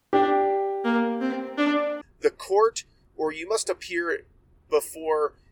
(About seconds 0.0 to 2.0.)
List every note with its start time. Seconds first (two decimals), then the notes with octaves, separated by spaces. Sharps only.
0.13 D4 G4
0.85 A#3
1.21 C4
1.58 D4